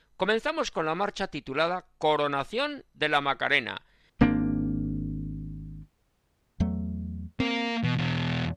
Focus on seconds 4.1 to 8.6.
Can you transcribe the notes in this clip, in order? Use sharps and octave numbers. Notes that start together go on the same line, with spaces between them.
G#1 A#3 C4 D4
E2 F#3 A3
A#3 C4 A#4
B2 E3
E2 B2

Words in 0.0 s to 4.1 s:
Comenzamos con la marcha titulada Coronación de la Macarena.